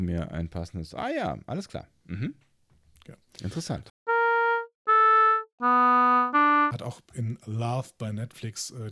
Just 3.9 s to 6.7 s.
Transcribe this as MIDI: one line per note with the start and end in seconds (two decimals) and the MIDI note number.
4.08 4.60 70
4.88 5.37 69
5.63 6.26 59
6.34 6.66 62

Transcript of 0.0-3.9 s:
mir ein passendes. Ah ja, alles klar. Mhm. Ja. Interessant.